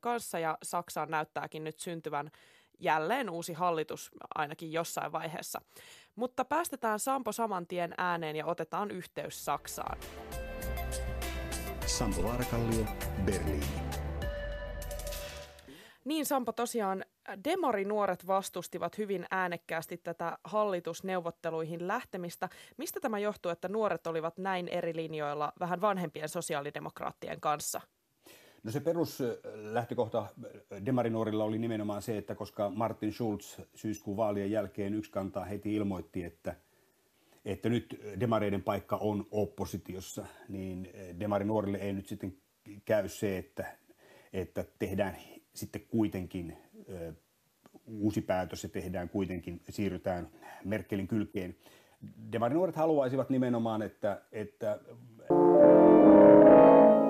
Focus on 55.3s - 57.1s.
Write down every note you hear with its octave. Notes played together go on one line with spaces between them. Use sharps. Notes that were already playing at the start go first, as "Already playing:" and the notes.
Already playing: D3 F3
F3 A3 C4 D#4 D5
C#3 E3 G#3 C4 D#4
E3 A3 C#4 D#5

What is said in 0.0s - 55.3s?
kanssa ja Saksaan näyttääkin nyt syntyvän jälleen uusi hallitus ainakin jossain vaiheessa. Mutta päästetään Sampo saman tien ääneen ja otetaan yhteys Saksaan. Sampo Varakallio, Berliini. Niin Sampo, tosiaan demarinuoret vastustivat hyvin äänekkäästi tätä hallitusneuvotteluihin lähtemistä. Mistä tämä johtuu, että nuoret olivat näin eri linjoilla vähän vanhempien sosiaalidemokraattien kanssa? No se peruslähtökohta Demarinuorilla oli nimenomaan se, että koska Martin Schulz syyskuun vaalien jälkeen yksi kantaa heti ilmoitti, että, että nyt demareiden paikka on oppositiossa, niin Demarinuorille ei nyt sitten käy se, että, että tehdään sitten kuitenkin uusi päätös ja tehdään kuitenkin, siirrytään Merkelin kylkeen. Demarinuoret haluaisivat nimenomaan, että, että